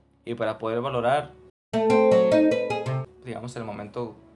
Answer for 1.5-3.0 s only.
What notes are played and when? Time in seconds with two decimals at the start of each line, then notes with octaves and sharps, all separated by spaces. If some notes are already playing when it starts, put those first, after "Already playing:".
1.73 A3
1.90 C4
2.11 F#3
2.32 D#4
2.51 B4
2.70 G#4
2.86 C3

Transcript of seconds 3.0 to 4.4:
digamos, el momento